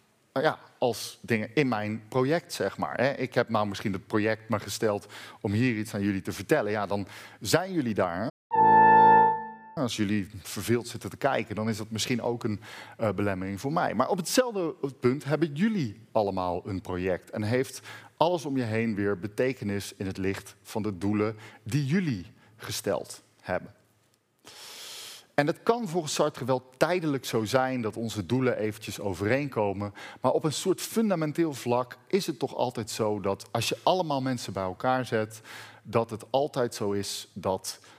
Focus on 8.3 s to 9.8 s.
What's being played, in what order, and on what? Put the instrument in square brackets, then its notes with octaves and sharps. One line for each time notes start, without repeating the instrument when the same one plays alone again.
[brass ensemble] A1 A2 A#4 G5 A5